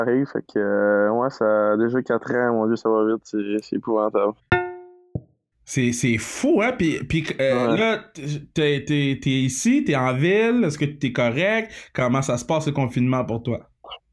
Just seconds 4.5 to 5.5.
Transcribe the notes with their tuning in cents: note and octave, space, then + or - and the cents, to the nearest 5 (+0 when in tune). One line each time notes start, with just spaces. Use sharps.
F4 +45 A5 +25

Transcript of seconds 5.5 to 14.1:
C'est, c'est fou, hein? Puis, puis euh, là, t'es, t'es, t'es ici, t'es en ville, est-ce que t'es correct? Comment ça se passe le confinement pour toi?